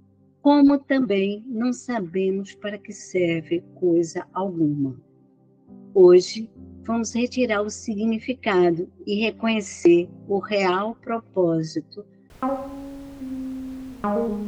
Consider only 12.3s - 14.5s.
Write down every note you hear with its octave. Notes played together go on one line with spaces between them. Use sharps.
C4
C#4
C4
A#3
G#3
A#3
G#3